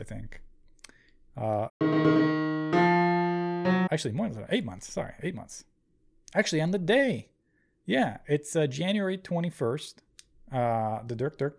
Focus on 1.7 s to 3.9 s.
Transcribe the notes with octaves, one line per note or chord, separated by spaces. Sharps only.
D#3
D#3
D#3
D#3
F3
F#3